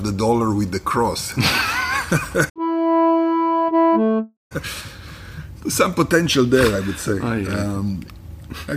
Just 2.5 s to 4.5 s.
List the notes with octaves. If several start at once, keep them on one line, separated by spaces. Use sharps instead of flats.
E4
E4
A3